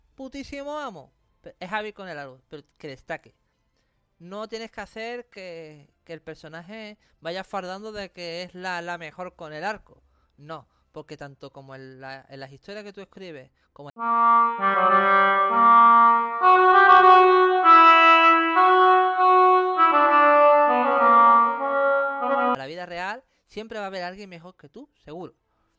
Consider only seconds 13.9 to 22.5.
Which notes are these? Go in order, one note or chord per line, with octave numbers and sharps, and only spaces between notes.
A#3
G3
F#3
G3
A#3
F#4
F#4
G4
F#4
F#4
E4
F#4
F#4
E4
D4
D4
B3
C#4
A#3
C#4
B3
C#4
B3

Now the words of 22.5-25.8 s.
en la vida real, siempre va a haber alguien mejor que tú, seguro.